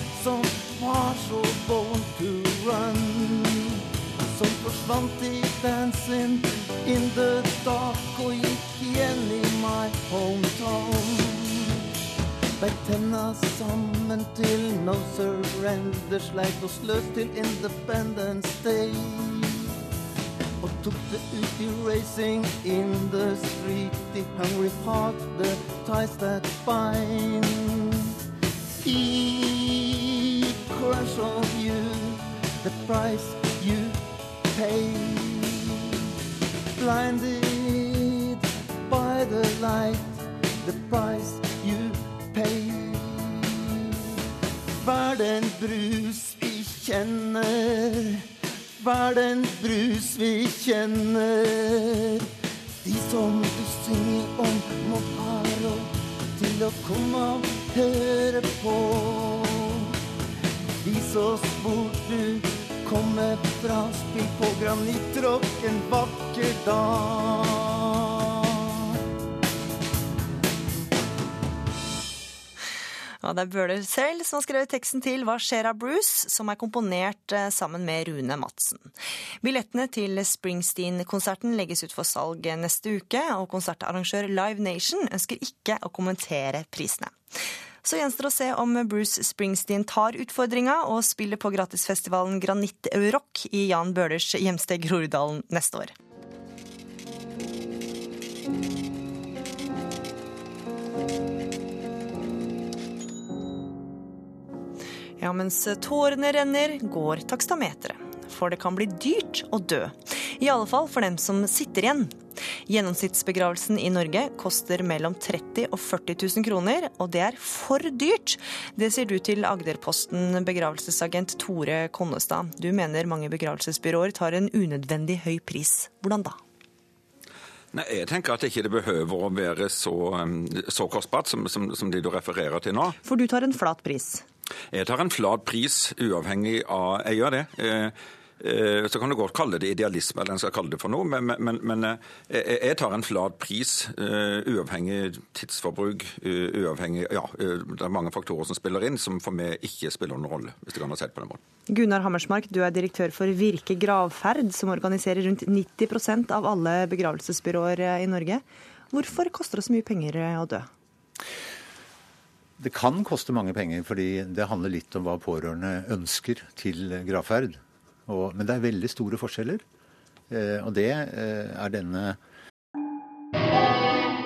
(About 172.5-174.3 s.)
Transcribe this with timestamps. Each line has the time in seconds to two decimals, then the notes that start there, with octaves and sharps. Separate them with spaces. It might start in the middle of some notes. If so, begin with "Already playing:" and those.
172.74 D4 A5
173.34 D#2 B2 E4 G4 D#5
173.52 B3 F4 G#4 C5 F#5 G5 C#6
173.90 D4 E4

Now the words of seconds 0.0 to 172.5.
som var så born to run. Som forsvant i dancing in the dark og gikk igjen i my hometown. Beit tenna sammen til no surrender, sleit oss løs til Independence Day. Tok det ut racing in the street, the hungry heart, the ties that bind. He crush you, the price you pay. Blinded by the light, the price you pay. Hver den brus vi kjenner, verdens brus vi kjenner. De som du synger om, må ha råd til å komme og høre på. Vis oss hvor du kommer fra, spill på granitrock en vakker dag. Ja, det er Bøhler selv som har skrevet teksten til Hva skjer av Bruce, som er komponert eh, sammen med Rune Madsen. Billettene til Springsteen-konserten legges ut for salg neste uke, og konsertarrangør Live Nation ønsker ikke å kommentere prisene. Så gjenstår å se om Bruce Springsteen tar utfordringa og spiller på gratisfestivalen Granitt Rock i Jan Bøhlers hjemsted Groruddalen neste år. Ja, mens tårene renner, går takstameteret. For det kan bli dyrt å dø. I alle fall for dem som sitter igjen. Gjennomsnittsbegravelsen i Norge koster mellom 30 og 40 000 kroner, og det er for dyrt. Det sier du til Agderposten begravelsesagent Tore Konnestad. Du mener mange begravelsesbyråer tar en unødvendig høy pris. Hvordan da? Nei, Jeg tenker at ikke det behøver å være så, um, så kostbart som, som, som de du refererer til nå. For du tar en flat pris. Jeg tar en flat pris, uavhengig av Jeg gjør det. Eh, eh, Så kan du godt kalle det idealisme, eller en skal kalle det for noe, men, men, men eh, jeg tar en flat pris, uavhengig tidsforbruk, uavhengig Ja, det er mange faktorer som spiller inn, som for meg ikke spiller noen rolle, hvis det kan være sett på den måten. Gunnar Hammersmark, du er direktør for Virke gravferd, som organiserer rundt 90% av alle begravelsesbyråer i Norge. Hvorfor koster det så mye penger å dø? Det kan koste mange penger, fordi det handler litt om hva pårørende ønsker til gravferd. Og, men det er veldig store forskjeller. Eh, og det eh, er denne